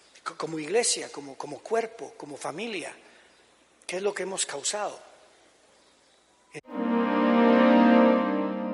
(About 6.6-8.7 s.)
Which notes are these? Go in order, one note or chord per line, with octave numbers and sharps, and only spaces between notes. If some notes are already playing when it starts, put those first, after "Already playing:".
G3 A#3 C4 D4 D#4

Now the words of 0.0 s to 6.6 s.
como iglesia, como, como cuerpo, como familia, ¿qué es lo que hemos causado? Y